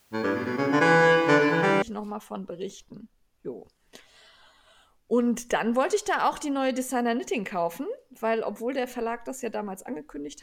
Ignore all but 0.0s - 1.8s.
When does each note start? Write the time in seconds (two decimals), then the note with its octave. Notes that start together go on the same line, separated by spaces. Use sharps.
0.13 A2
0.23 G2
0.35 B2
0.46 B2
0.57 C#3
0.72 D3
0.81 E3
1.27 D3
1.39 D3
1.51 E3
1.63 G3